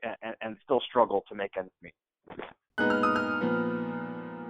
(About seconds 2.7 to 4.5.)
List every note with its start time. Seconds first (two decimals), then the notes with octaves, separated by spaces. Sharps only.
2.78 A#2 G#3 B3 D#4 F#6
2.90 F6
3.03 D#6
3.16 F6
3.41 A#2 F3 B3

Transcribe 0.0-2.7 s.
and, and still struggle to make ends meet.